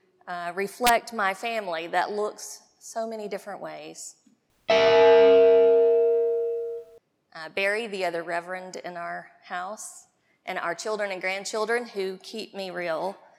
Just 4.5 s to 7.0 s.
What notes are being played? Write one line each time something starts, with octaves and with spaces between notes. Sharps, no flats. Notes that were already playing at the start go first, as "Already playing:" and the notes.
A#4 E5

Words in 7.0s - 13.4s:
Uh, Barry, the other reverend in our house, and our children and grandchildren who keep me real.